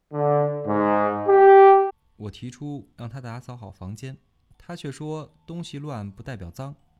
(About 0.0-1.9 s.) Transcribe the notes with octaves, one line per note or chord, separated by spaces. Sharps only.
D3
G#2
G4